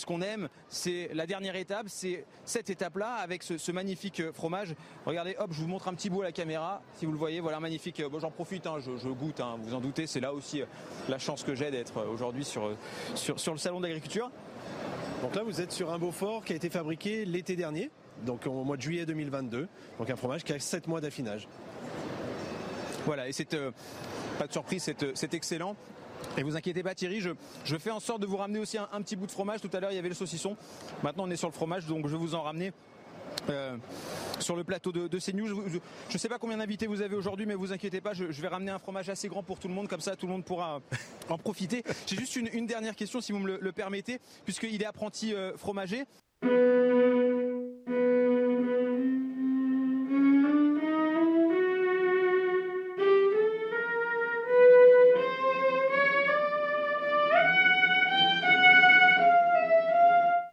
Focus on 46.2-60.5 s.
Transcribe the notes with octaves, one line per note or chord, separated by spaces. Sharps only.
B3
B3
B3
C4
C4
C#4
D4
D#4
E4
F#4
G4
A4
A#4
B4
C5
C#5
D5
D5
F#5
G5
F#5
F5
E5
F5